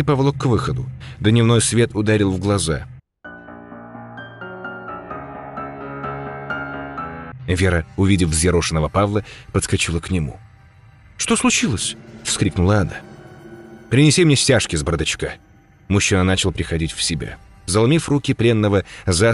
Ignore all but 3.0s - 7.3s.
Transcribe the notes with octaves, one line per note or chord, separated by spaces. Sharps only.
A#1 F#6
A#1
A#2
A#2
A#2 G6
F#3 F6
A#2 F6
A#1 E6
C#2 D#6
C#2
C#2 E6
C#3
C#2 E6
C#2
C#2 F6
C#2
E2 E6